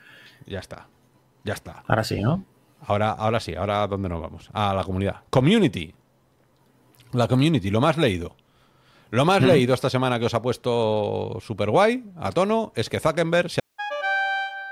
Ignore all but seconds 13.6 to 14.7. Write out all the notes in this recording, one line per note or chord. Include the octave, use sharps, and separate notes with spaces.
G#5
D5
G5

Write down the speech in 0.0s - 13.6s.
Ya está. Ya está. Ahora sí, ¿no? Ahora, ahora sí, ahora ¿dónde nos vamos? A la comunidad. Community. La community, lo más leído. Lo más mm. leído esta semana que os ha puesto super guay, a tono, es que Zuckerberg se